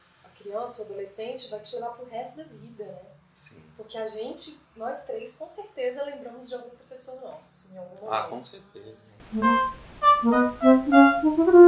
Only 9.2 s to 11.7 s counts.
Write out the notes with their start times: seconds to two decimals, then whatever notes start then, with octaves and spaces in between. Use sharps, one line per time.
9.32 A3
9.42 A#3 C5
10.03 D5
10.23 A#3
10.32 B3 D#5
10.62 C4 E5
10.86 D4
10.92 C#4 F5
11.23 D#4
11.37 E4
11.46 F#4
11.52 F4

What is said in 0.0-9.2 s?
a criança, o adolescente vai te levar pro resto da vida, né? Sim. Porque a gente, nós três, com certeza lembramos de algum professor nosso, em algum momento. Ah, com certeza.